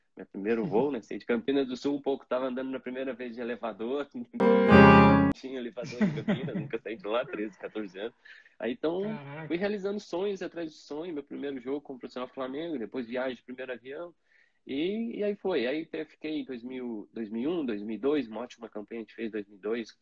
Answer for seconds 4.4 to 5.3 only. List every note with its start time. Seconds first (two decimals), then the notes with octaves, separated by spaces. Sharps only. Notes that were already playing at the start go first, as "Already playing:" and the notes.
Already playing: G3 A#3 C4
4.68 F2 C#3 G#3 C#4 G4
5.09 C#4